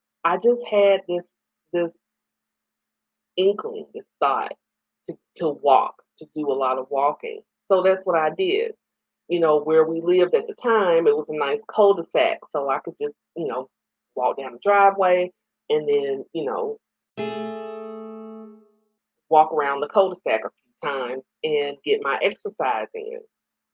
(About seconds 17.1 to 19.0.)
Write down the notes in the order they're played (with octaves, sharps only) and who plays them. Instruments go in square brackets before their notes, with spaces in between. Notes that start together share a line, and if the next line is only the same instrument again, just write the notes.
[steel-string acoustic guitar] A3 G#4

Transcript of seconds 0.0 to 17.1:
I just had this, this inkling, this thought to, to walk, to do a lot of walking. So that's what I did. You know, where we lived at the time, it was a nice cul-de-sac. So I could just, you know, walk down the driveway and then, you know,